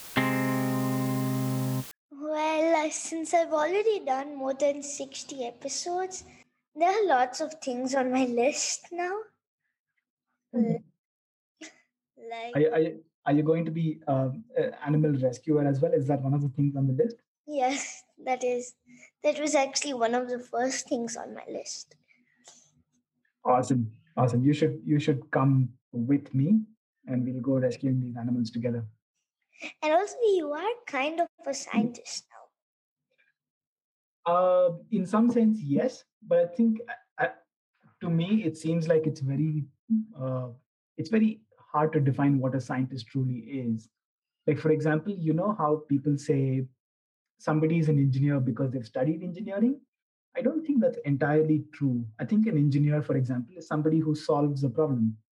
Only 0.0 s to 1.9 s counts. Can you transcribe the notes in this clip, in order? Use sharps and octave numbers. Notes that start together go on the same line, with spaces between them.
C3 G#3 C4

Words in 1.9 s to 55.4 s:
Well, since I've already done more than 60 episodes, there are lots of things on my list now. Mm-hmm. Like, are, are, you going to be um, an animal rescuer as well? Is that one of the things on the list? Yes, that is. That was actually one of the first things on my list. Awesome, awesome. You should you should come with me and we'll go rescuing these animals together. And also, you are kind of a scientist now. Uh, in some sense, yes, but I think uh, to me it seems like it's very uh, it's very hard to define what a scientist truly is. Like for example, you know how people say somebody is an engineer because they've studied engineering. I don't think that's entirely true. I think an engineer, for example, is somebody who solves a problem.